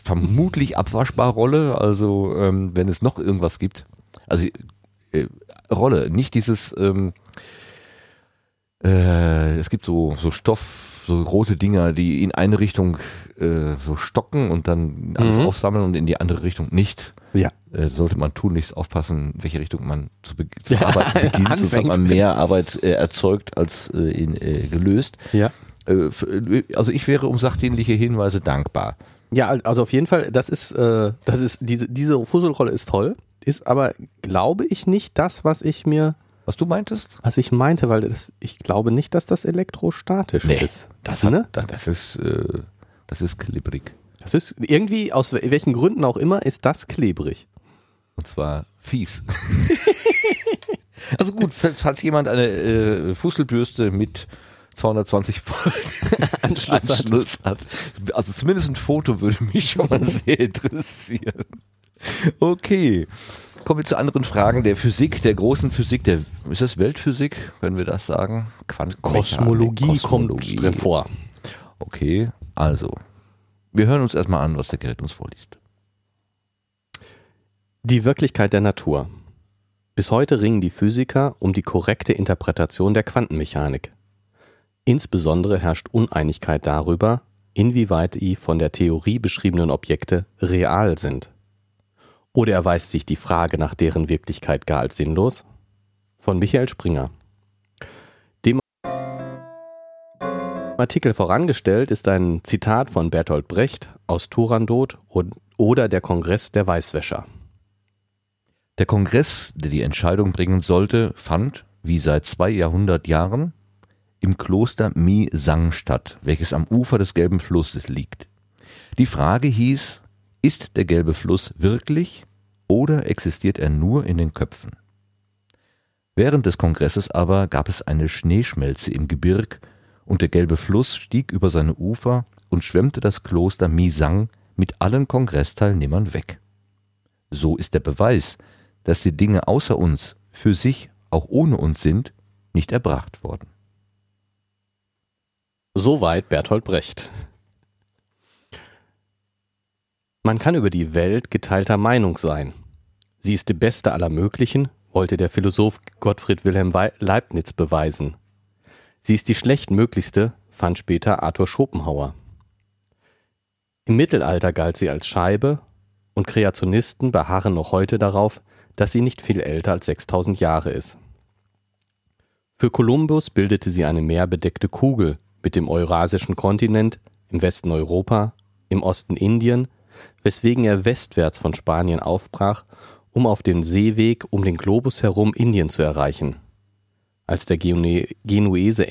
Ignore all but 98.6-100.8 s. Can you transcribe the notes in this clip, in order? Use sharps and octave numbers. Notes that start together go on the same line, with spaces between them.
C#2 C3 F3 F4
E4
F2 C#3 F#3 F4
F4
E4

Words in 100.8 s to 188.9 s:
Artikel vorangestellt ist ein Zitat von Bertolt Brecht aus Turandot oder der Kongress der Weißwäscher. Der Kongress, der die Entscheidung bringen sollte, fand, wie seit zwei Jahrhundert Jahren, im Kloster Mi Sang statt, welches am Ufer des Gelben Flusses liegt. Die Frage hieß, ist der Gelbe Fluss wirklich oder existiert er nur in den Köpfen? Während des Kongresses aber gab es eine Schneeschmelze im Gebirg und der Gelbe Fluss stieg über seine Ufer und schwemmte das Kloster Mi Sang mit allen Kongressteilnehmern weg. So ist der Beweis, dass die Dinge außer uns für sich auch ohne uns sind, nicht erbracht worden. Soweit Bertolt Brecht. Man kann über die Welt geteilter Meinung sein. Sie ist die beste aller möglichen, wollte der Philosoph Gottfried Wilhelm Leibniz beweisen. Sie ist die schlechtmöglichste, fand später Arthur Schopenhauer. Im Mittelalter galt sie als Scheibe und Kreationisten beharren noch heute darauf, dass sie nicht viel älter als 6000 Jahre ist. Für Kolumbus bildete sie eine meerbedeckte Kugel, mit dem eurasischen Kontinent, im Westen Europa, im Osten Indien, weswegen er westwärts von Spanien aufbrach, um auf dem Seeweg um den Globus herum Indien zu erreichen. Als der Genuese